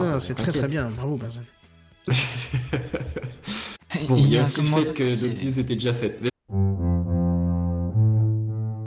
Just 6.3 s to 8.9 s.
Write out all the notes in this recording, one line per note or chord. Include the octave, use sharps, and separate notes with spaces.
G2
F2
F2
A2
A2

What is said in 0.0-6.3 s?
Non, c'est très très bien. Bravo, Benzen. Bon, il y a un aussi le fait que The News était déjà faite, mais